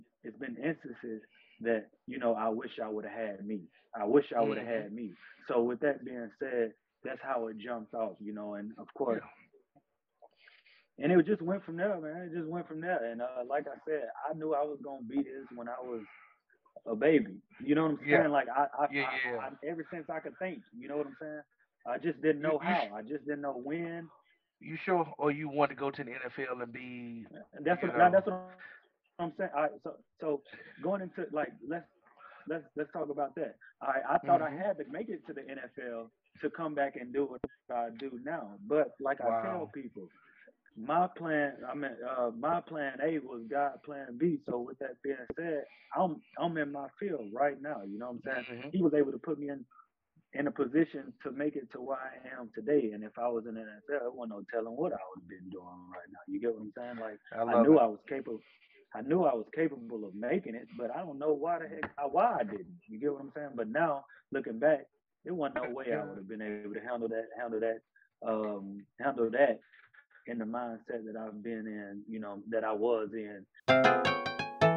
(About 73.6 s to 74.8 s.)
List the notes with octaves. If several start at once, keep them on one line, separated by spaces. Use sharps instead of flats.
C3 C4 F5
B3 C4 F4 G#4
C#5 G5
G5
G#5
E3 A4